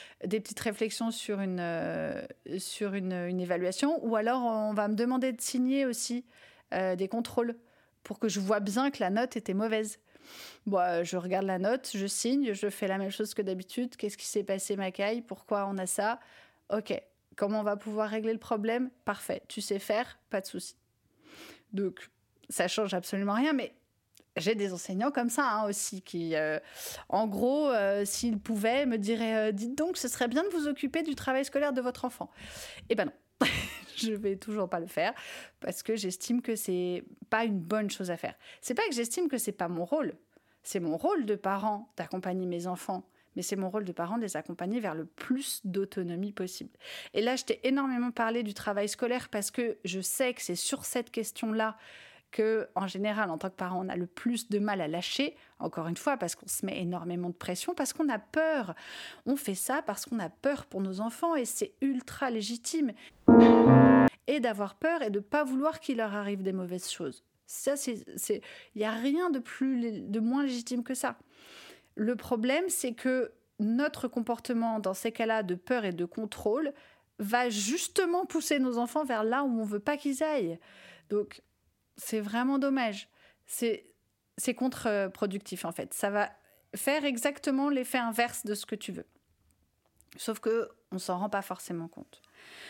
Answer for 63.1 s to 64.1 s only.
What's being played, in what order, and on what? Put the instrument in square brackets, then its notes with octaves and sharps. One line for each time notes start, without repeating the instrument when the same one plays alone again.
[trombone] A2 [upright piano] A#3
[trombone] G2 [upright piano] C3